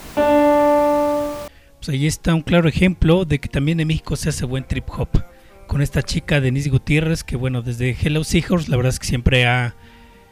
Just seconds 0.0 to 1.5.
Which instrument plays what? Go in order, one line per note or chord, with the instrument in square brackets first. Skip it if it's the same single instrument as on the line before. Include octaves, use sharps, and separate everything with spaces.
[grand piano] D4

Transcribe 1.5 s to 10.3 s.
pues ahí está un claro ejemplo de que también en México se hace buen trip hop. Con esta chica Denise Gutiérrez, que bueno, desde Hello Seahorse, la verdad es que siempre ha